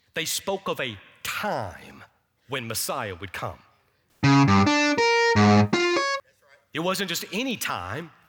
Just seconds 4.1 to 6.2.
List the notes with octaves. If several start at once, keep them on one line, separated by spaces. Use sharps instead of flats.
C#3
G2
D4
A#4
G#2
F4
C#5